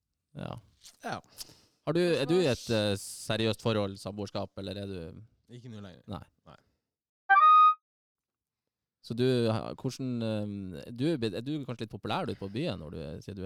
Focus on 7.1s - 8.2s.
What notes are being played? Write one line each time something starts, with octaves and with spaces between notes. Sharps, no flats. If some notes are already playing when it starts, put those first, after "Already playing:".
G5
D6
D#6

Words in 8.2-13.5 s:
Så du, hvordan eh, du, Er du kanskje litt populær ute på byen, når du, sier du